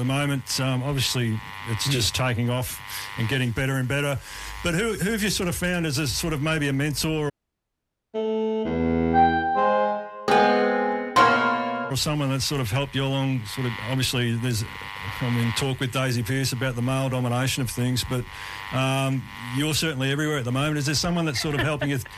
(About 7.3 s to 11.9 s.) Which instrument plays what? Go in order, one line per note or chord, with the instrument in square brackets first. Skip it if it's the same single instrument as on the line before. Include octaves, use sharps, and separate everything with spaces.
[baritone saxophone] A3
E2
[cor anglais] G5
[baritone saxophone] G#3 [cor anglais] C5
[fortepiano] G#3 [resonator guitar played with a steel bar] B3 C4
[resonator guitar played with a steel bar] B2 A#3 C#5 [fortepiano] C6 F6